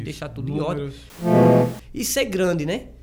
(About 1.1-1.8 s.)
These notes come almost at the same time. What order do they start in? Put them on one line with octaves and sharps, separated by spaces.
F3 A3 B2 G#3 E3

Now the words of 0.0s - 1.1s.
deixar tudo números. em ordem.